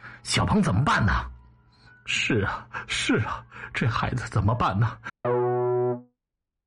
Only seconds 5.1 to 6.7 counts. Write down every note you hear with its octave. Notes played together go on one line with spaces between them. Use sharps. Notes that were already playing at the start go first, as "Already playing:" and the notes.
B2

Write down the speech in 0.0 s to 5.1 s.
小鹏怎么办呢？是啊，是啊，这孩子怎么办呢？